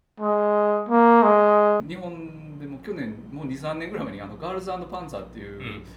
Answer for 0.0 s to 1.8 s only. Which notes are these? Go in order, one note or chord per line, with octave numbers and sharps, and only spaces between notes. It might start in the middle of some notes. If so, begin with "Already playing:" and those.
G#3
A#3
G#3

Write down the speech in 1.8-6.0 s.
日本でも去年もう23年ぐらい前にあの「ガールズパンツァー」っていううん。